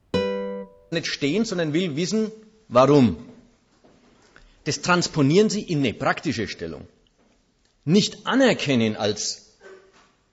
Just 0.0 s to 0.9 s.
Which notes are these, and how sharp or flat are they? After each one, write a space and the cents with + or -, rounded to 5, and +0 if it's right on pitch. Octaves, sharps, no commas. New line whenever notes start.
G3 +0 B4 +0